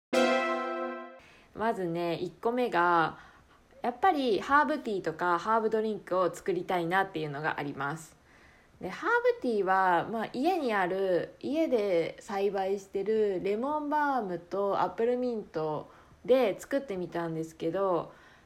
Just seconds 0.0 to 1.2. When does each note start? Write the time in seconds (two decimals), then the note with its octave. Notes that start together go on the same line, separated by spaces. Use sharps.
0.13 B3 F4 C5 E5 G5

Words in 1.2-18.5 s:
まずね1個目が やっぱりハーブティーとかハーブドリンクを作りたいなっていうのがあります。でハーブティーは、まあ、家にある家で栽培してるレモンバームとアップルミントで作ってみたんですけど